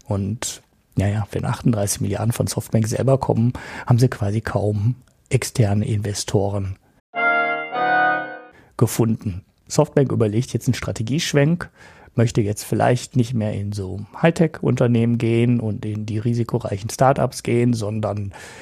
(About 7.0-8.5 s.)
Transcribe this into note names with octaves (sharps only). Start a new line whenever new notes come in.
D#3 A#3 C#4 F5
C#3 F3 B3 D#4 F#5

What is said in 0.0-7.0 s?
Und naja, wenn 38 Milliarden von Softbank selber kommen, haben sie quasi kaum externe Investoren